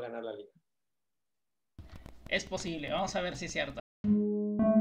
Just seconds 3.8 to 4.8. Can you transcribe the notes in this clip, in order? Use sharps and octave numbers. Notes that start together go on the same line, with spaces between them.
G#3
A3